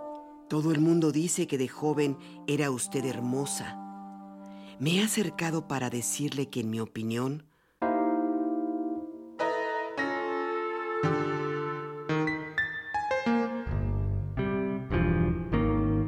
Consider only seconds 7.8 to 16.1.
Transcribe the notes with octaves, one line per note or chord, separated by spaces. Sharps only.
A#3 D#4 E4 G4 C5 F5
E4 A4 B4 D#5 A#5
C#4 F4 A4 A#6
D3 G4
D#3
B6
A6
G#5
C5
A#3
D1 G1
C3 G3
E1 G2 E3 F3
G#1 D#3 A#3 C#4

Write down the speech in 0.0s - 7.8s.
Todo el mundo dice que de joven era usted hermosa. Me he acercado para decirle que en mi opinión